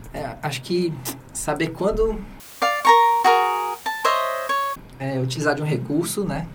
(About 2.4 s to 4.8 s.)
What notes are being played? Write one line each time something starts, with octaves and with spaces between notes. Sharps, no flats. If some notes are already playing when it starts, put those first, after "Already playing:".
D5 F5
A#4 A#5 C#6
F#4 G#4 A#4
A5
C5 C#5 D#5 E5
C#5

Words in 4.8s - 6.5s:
é, utilizar de um recurso, né?